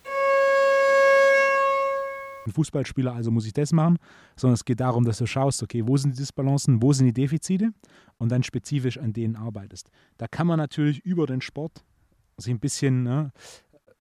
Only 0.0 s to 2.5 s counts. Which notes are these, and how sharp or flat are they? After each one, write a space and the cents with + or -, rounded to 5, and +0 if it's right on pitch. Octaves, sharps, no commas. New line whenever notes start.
C#5 -20